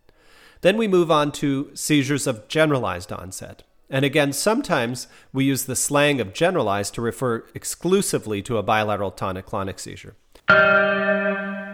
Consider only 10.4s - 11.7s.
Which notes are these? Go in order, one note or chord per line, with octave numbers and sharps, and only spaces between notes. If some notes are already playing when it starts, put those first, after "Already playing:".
G3 D#5 F6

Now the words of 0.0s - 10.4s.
Then we move on to seizures of generalized onset. And again, sometimes we use the slang of generalized to refer exclusively to a bilateral tonic clonic seizure.